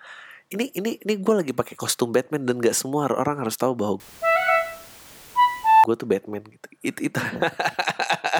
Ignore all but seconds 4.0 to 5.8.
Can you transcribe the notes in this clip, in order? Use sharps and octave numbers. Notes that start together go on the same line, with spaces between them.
E5
F#5
E5
B5
A5